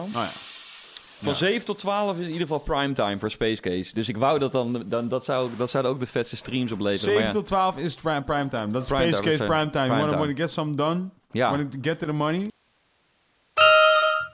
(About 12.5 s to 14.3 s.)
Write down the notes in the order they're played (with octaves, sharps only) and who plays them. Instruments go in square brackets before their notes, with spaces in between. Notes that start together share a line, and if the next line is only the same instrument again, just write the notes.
[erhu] D#5 [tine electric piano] E6 F6